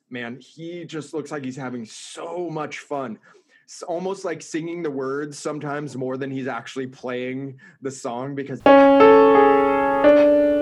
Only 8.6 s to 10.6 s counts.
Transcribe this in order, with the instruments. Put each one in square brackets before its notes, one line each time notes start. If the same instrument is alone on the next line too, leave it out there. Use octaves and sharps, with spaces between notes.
[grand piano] C#4
A4
G#4
D4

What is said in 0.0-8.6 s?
Man he just looks like he's having so much fun. It's almost like singing the words sometimes more than he's actually playing the song because